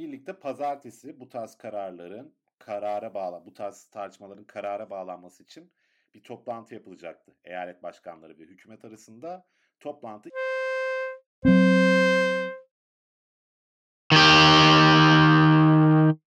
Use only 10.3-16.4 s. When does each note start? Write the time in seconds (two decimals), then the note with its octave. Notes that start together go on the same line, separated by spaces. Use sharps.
10.33 C5
11.45 F#3 C4 C5
14.12 D#3 G4